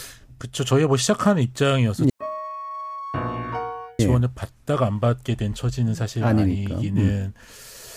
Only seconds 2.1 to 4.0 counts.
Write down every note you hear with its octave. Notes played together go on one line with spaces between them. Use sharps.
D#5 C#6
A#1 B2
A#4 F#5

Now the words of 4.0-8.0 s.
지원을 받다가 안 받게 된 처지는 사실 아니니까. 아니기는 음.